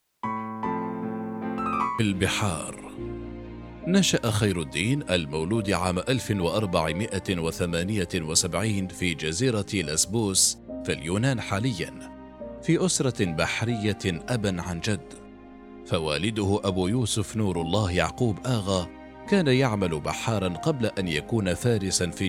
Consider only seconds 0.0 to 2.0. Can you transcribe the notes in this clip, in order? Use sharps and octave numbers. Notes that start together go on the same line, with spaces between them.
A2 B5 C#6
F3 A3 C4 A5 B5
A2
F3 A3 C4
E6
D#6
D6
B5 C#6